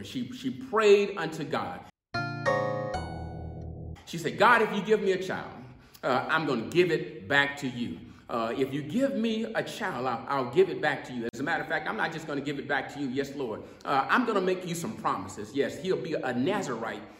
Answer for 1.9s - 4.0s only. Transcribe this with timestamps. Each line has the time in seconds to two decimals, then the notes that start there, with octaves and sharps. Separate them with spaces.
2.14 A#2 D3 F4
2.46 G#2 C#5 A#5
2.94 D#1 E2 F#5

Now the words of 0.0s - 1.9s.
she, she prayed unto God.